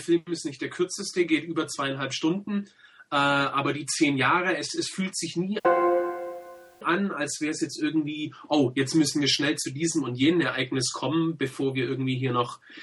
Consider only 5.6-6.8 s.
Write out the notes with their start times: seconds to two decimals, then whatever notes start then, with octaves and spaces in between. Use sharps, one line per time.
5.65 F4 C5 F#5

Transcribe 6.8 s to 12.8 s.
an, als wäre es jetzt irgendwie, oh, jetzt müssen wir schnell zu diesem und jenem Ereignis kommen, bevor wir irgendwie hier noch